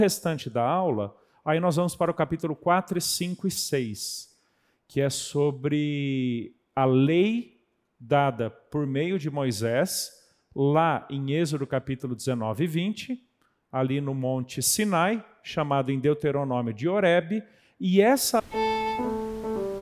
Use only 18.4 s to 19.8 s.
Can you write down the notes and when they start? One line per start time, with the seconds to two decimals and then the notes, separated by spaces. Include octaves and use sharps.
18.53 A3 A4
18.99 B3
19.04 A3
19.44 A3
19.56 G3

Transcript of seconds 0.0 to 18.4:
restante da aula, aí nós vamos para o capítulo 4, 5 e 6, que é sobre a lei dada por meio de Moisés, lá em Êxodo capítulo 19 e 20, ali no Monte Sinai, chamado em Deuteronômio de Horebe, e essa